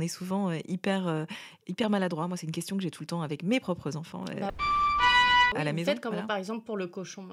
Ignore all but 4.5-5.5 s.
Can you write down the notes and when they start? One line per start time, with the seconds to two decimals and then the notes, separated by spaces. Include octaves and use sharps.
4.60 D6
5.00 B4 B5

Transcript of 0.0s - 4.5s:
est souvent euh, hyper euh, hyper maladroit. Moi, c'est une question que j'ai tout le temps avec mes propres enfants euh, Bah